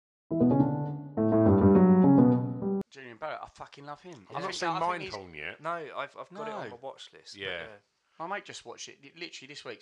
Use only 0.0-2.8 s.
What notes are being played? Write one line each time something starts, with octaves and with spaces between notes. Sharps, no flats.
E3 E4
B2 B3
C#3 C#4
D3 D4
A2 A3
A2 A3
G2 G3
G2 G3
F#3
C#3 C#4
B2 B3
G3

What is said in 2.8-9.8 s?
Julian Barratt. I fucking love him. I I've not seen I think Mindhorn yet. No, I've I've got it on my watch list. but, Yeah. My mate just watched it literally this week.